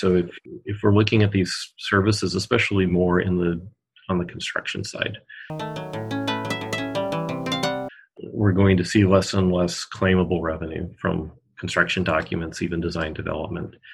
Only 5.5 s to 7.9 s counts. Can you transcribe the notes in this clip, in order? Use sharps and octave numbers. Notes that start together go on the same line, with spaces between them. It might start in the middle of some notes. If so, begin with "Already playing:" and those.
Already playing: D#3
A3
F#3
A2
C#4
A3 B4
F#3
E5
A2
E5
C#4
G3
E3
C3
C4
F5
G3 F#5